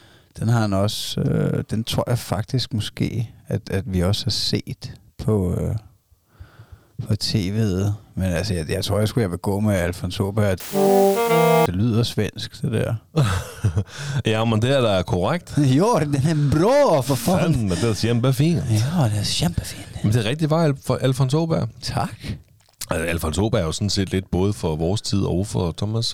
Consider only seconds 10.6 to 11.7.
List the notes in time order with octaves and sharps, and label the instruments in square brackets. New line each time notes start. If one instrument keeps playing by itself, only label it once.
[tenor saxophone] D3 [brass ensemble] G3
[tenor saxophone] B3
A#3
[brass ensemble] E3 [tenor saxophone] A#3